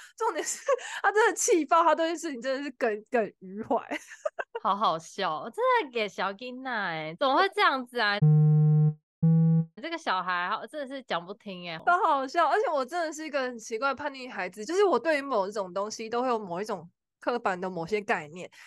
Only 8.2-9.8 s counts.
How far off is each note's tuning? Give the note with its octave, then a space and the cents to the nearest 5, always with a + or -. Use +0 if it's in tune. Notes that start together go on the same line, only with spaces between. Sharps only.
D#3 -35
E3 -20